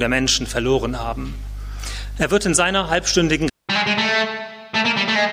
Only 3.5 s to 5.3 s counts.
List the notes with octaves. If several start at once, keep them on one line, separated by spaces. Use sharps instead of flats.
G3
G#3
G#3
A3
A3
A#3
G3
A3
G#3